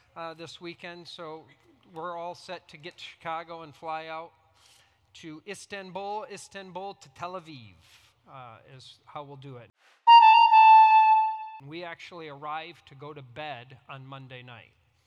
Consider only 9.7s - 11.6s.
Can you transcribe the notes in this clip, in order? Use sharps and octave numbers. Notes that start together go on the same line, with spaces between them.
A#5
A5
A#5
A5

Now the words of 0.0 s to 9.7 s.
this weekend, so we're all set to get to Chicago and fly out to Istanbul, Istanbul to Tel Aviv uh, is how we'll do it.